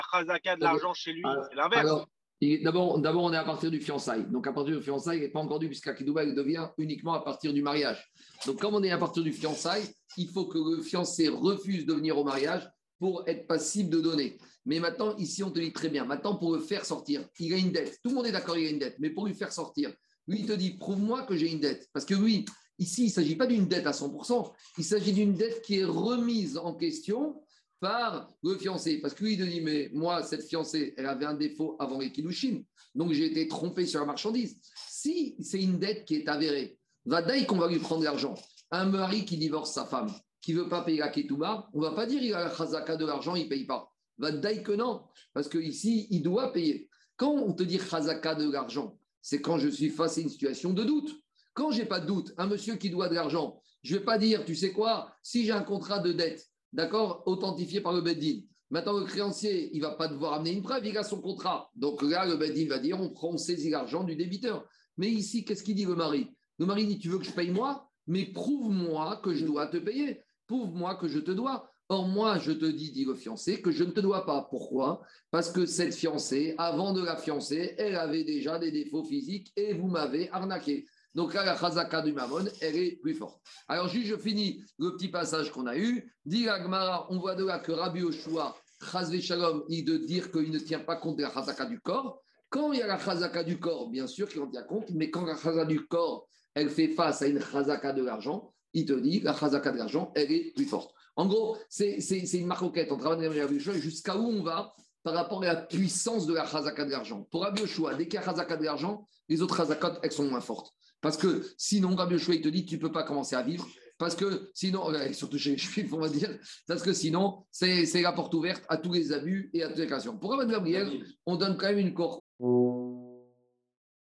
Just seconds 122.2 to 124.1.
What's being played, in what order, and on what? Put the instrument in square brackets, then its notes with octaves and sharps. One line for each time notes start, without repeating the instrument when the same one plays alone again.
[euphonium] B2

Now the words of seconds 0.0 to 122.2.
chazaka de l'argent chez lui. C'est l'inverse. D'abord, d'abord, on est à partir du fiançailles. Donc, à partir du fiançailles, il n'est pas encore dû, puisqu'à il devient uniquement à partir du mariage. Donc, comme on est à partir du fiançailles, il faut que le fiancé refuse de venir au mariage pour être passible de donner. Mais maintenant, ici, on te dit très bien. Maintenant, pour le faire sortir, il a une dette. Tout le monde est d'accord, il a une dette. Mais pour lui faire sortir, lui, il te dit, prouve-moi que j'ai une dette. Parce que oui, ici, il ne s'agit pas d'une dette à 100%. Il s'agit d'une dette qui est remise en question par le fiancé. Parce que lui, il dit, mais moi, cette fiancée, elle avait un défaut avant les Kilushin. Donc, j'ai été trompé sur la marchandise. Si c'est une dette qui est avérée, va d'ailleurs qu'on va lui prendre l'argent. Un mari qui divorce sa femme, qui veut pas payer la ketouba, on va pas dire il a la chazaka de l'argent, il paye pas. Va dire que non, parce qu'ici, il doit payer. Quand on te dit chazaka de l'argent, c'est quand je suis face à une situation de doute. Quand j'ai pas de doute, un monsieur qui doit de l'argent, je vais pas dire, tu sais quoi, si j'ai un contrat de dette, d'accord, authentifié par le Beddin, maintenant le créancier, il ne va pas devoir amener une preuve, il a son contrat. Donc là, le Beddin va dire, on prend, on saisit l'argent du débiteur. Mais ici, qu'est-ce qu'il dit le mari? Le mari dit, tu veux que je paye moi? Mais prouve-moi que je dois te payer prouve-moi que je te dois. Or, moi, je te dis, dit le fiancé, que je ne te dois pas. Pourquoi? Parce que cette fiancée, avant de la fiancer, elle avait déjà des défauts physiques et vous m'avez arnaqué. Donc là, la chazaka du mamon, elle est plus forte. Alors, juste, je finis le petit passage qu'on a eu. Dit Agmara, on voit de là que Rabbi Oshua, Chazve Shalom, il de dire qu'il ne tient pas compte de la chazaka du corps. Quand il y a la chazaka du corps, bien sûr qu'il en tient compte, mais quand la chazaka du corps, elle fait face à une chazaka de l'argent, il te dit la chazaka de l'argent, elle est plus forte. En gros, c'est une maroquette entre Rabbi Yoshua jusqu'à où on va par rapport à la puissance de la chazaka de l'argent. Pour Rabbi Yoshua, dès qu'il y a chazaka de l'argent, les autres chazakot, elles sont moins fortes. Parce que sinon, Rabbi Yoshua, il te dit tu ne peux pas commencer à vivre. Parce que sinon, surtout chez les juifs, on va dire, parce que sinon, c'est la porte ouverte à tous les abus et à toutes les créations. Pour Rabbi Gabriel, on donne quand même une